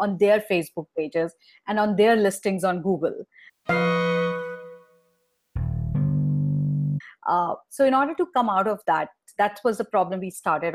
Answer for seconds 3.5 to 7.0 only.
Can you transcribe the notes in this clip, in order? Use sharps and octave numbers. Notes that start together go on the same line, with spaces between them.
F3 B4 D#5 F5 C#6
D#1
D3 G3 B3